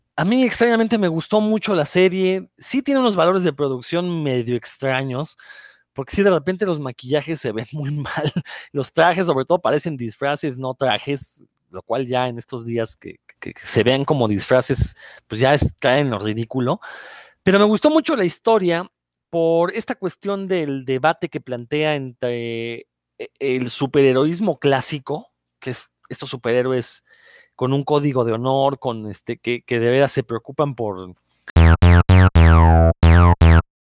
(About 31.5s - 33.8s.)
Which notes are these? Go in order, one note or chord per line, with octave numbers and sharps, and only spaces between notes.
E2
F2
F#2
E2
E2
F2
E2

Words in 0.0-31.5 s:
a mí extrañamente me gustó mucho la serie. Sí tiene unos valores de producción medio extraños, porque sí de repente los maquillajes se ven muy mal. Los trajes sobre todo parecen disfraces, no trajes lo cual ya en estos días que, se vean como disfraces, pues ya es, cae en lo ridículo. Pero me gustó mucho la historia por esta cuestión del debate que plantea entre el superheroísmo clásico, que es estos superhéroes con un código de honor, con este, que, que de veras se preocupan por